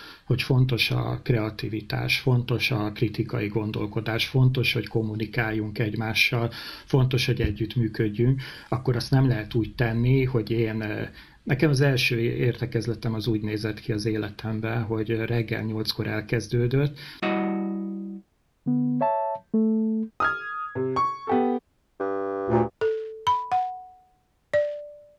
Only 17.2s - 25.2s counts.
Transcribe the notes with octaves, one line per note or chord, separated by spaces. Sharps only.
G3 E4 F#4 D#5 F#5
D3 B3
C#5 E5 A5
A3 A4
D#6 F6 G#6
C3
C#6
B3 G4 A4
G2
D2 A#2
A4
B5
F#5
D5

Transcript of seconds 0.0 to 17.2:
hogy fontos a kreativitás, fontos a kritikai gondolkodás, fontos, hogy kommunikáljunk egymással, fontos, hogy együttműködjünk, akkor azt nem lehet úgy tenni, hogy én Nekem az első értekezletem az úgy nézett ki az életemben, hogy reggel nyolckor elkezdődött,